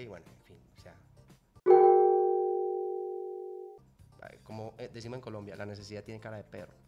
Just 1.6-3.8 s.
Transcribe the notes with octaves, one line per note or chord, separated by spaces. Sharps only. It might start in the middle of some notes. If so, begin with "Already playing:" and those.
F#4 G#4 A#4 G5